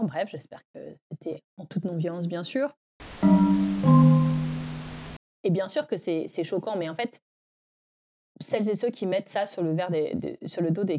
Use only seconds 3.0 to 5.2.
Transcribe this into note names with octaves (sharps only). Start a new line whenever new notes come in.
F#3 G3 D4
D#3 B3 C6